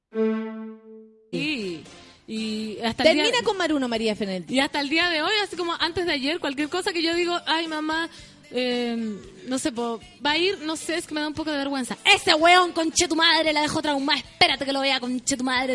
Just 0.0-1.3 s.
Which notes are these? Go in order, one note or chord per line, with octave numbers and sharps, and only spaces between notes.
A3